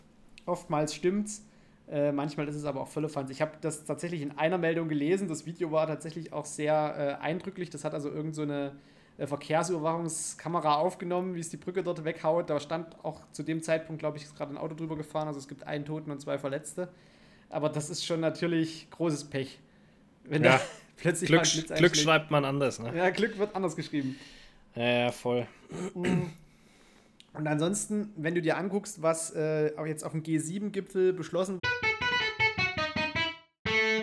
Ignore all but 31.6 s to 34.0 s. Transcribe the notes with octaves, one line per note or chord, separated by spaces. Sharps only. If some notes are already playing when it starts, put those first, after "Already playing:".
B4
A4
B4
B4
A4
A4
F#4
D#4
D#4
E4
A3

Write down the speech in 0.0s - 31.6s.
Oftmals stimmt's. Äh, manchmal ist es aber auch Fans. Ich habe das tatsächlich in einer Meldung gelesen. Das Video war tatsächlich auch sehr äh, eindrücklich. Das hat also irgend so eine äh, Verkehrsüberwachungskamera aufgenommen, wie es die Brücke dort weghaut. Da stand auch zu dem Zeitpunkt, glaube ich, ist gerade ein Auto drüber gefahren. Also es gibt einen Toten und zwei Verletzte. Aber das ist schon natürlich großes Pech. Wenn ja. da plötzlich Glück, Glück schreibt man anders, ne? Ja, Glück wird anders geschrieben. Ja, ja voll. Und ansonsten, wenn du dir anguckst, was äh, auch jetzt auf dem G7-Gipfel beschlossen